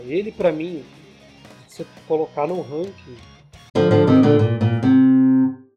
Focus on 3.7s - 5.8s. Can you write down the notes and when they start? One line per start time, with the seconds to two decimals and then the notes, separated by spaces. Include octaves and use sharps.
3.75 D3 F3
3.91 D3 F3
4.07 C3 D#3
4.23 A#2 D3
4.39 A#2
4.61 A#2
4.83 C3